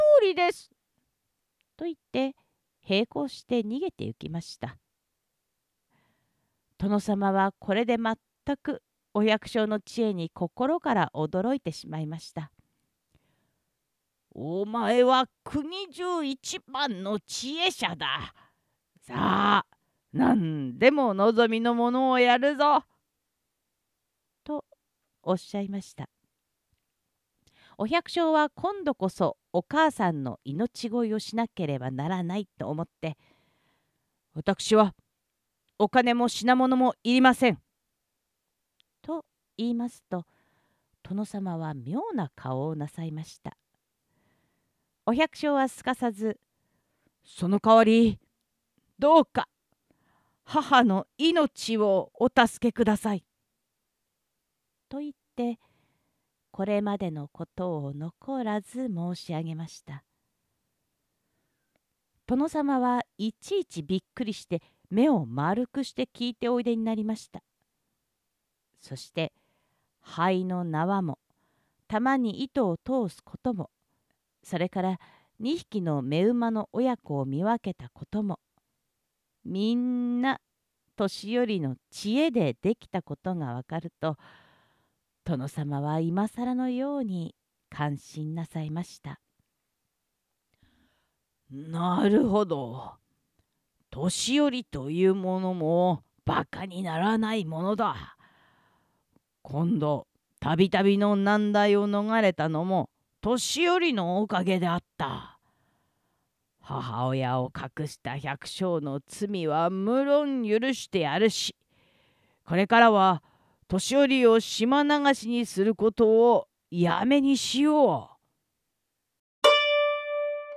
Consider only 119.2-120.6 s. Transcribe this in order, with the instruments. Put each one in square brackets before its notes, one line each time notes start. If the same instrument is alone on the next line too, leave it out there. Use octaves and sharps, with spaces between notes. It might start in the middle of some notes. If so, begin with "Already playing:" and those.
[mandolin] D5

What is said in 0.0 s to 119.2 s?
通りです」と言って並行して逃げて行きました。殿様はこれで全くお百姓の知恵に心から驚いてしまいました。お前は国中一番の知恵者ださあ何でも望みのものをやるぞ」とおっしゃいました。お百姓は今度こそお母さんの命乞いをしなければならないと思って「私はお金も品物もいりません」と言いますと殿様は妙な顔をなさいました。お百姓はすかさず「その代わりどうか母の命をお助けください。と言ってこれまでのことを残らず申し上げました。殿様はいちいちびっくりして目を丸くして聞いておいでになりました。そして灰の縄も玉に糸を通すこともそれから 2匹の目馬の親子を見分けたことも みんな年寄りの知恵でできたことがわかると殿様は今更のように感心なさいました。なるほど。年寄りというものもバカにならないものだ。今度たびたびの難題を逃れたのも年寄りのおかげであった。母親を隠した百姓の罪は無論許してやるしこれからは年寄りを島流しにすることをやめにしよう。